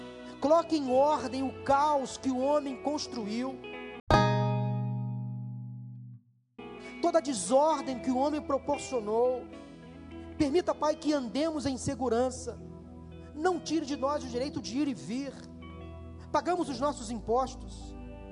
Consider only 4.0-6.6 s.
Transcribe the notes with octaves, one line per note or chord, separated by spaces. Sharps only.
B2 G3 D#4 G#4